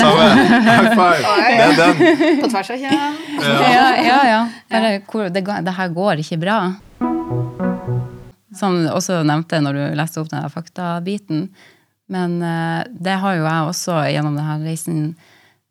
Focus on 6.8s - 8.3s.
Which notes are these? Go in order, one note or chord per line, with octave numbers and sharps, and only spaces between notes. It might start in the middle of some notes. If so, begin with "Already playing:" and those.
B3 E4
B2
F#3 B3
B2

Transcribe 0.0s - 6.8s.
High five! Det er den. På tvers av kjønn. Ja, ja. ja. Bare, hvor, det, det her går ikke bra.